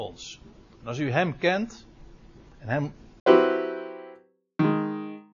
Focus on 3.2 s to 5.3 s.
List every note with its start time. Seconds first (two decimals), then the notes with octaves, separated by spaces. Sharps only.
3.26 F#3 C4 E4 G4 B4 C5
4.59 D#3 G#3